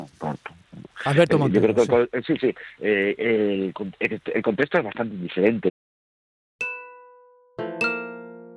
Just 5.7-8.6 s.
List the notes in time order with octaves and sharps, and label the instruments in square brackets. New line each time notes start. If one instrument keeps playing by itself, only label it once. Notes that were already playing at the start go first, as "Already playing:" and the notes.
[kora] B4 [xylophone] E7
[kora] E3 F3 A3
[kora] A#3 [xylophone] F6 E7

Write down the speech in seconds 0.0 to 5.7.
a, Alberto Montero, yo creo que, sí, sí, eh, el, contexto es bastante diferente,